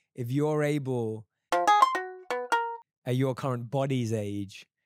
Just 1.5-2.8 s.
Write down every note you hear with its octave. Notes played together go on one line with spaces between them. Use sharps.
F3
G#4
C6
F#4
B3
A#4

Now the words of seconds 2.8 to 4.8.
at your current body's age